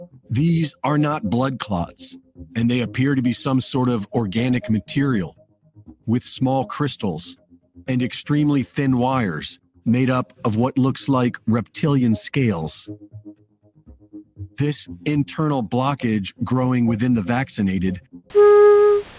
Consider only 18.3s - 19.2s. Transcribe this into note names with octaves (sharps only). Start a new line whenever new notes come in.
G#4